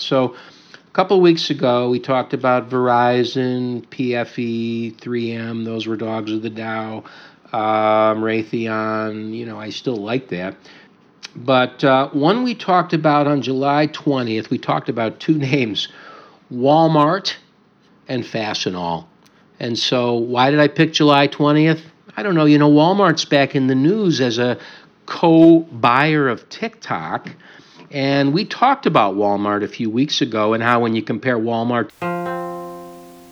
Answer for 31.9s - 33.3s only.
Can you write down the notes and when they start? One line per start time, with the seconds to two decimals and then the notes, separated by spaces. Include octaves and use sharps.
32.02 F3
32.26 C4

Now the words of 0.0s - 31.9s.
So, a couple weeks ago, we talked about Verizon, PFE, 3M. Those were dogs of the Dow. Um, Raytheon, you know, I still like that. But uh, one we talked about on July 20th, we talked about two names Walmart and Fastenal. And so, why did I pick July 20th? I don't know. You know, Walmart's back in the news as a co buyer of TikTok. And we talked about Walmart a few weeks ago and how when you compare Walmart